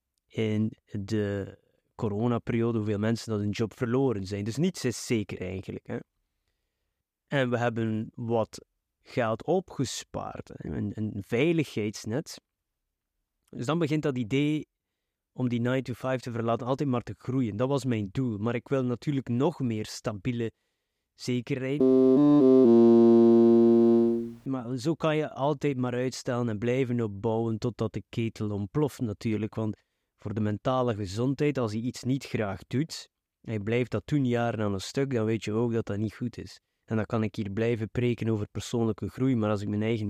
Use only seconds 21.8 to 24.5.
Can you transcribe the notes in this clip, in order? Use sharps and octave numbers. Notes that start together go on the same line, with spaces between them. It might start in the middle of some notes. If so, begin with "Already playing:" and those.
Already playing: C3
D3
C3
A#2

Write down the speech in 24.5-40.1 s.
Maar zo kan je altijd maar uitstellen en blijven opbouwen totdat de ketel ontploft natuurlijk. Want voor de mentale gezondheid, als je iets niet graag doet, en je blijft dat toen jaren aan een stuk, dan weet je ook dat dat niet goed is. En dan kan ik hier blijven preken over persoonlijke groei, maar als ik mijn eigen